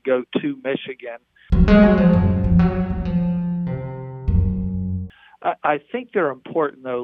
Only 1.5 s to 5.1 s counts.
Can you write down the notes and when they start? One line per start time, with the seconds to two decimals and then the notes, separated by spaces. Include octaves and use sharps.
1.52 F#3
1.68 G#3
1.83 F#3
1.98 F3
2.13 F#2
2.44 F3
2.59 F#3
2.90 F#3
3.05 F3
3.67 C3
4.28 F#2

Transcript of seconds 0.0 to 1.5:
go to Michigan.